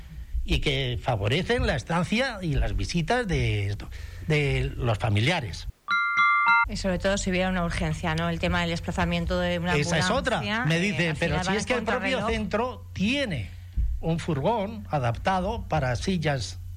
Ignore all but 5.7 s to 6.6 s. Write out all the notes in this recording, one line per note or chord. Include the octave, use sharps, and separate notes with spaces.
D6 F6 C7
D6 F6 C7
A#5 F6 C7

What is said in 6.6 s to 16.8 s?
Y sobre todo si hubiera una urgencia, ¿no? El tema del desplazamiento de una Esa es otra. Me dice, pero si es que el propio centro tiene un furgón adaptado para sillas